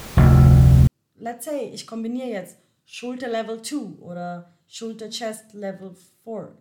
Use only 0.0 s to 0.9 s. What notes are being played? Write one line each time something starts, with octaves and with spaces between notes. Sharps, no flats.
F1 D2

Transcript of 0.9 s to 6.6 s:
let's say, ich kombiniere jetzt Schulter Level 2 oder Schulter Chest Level 4.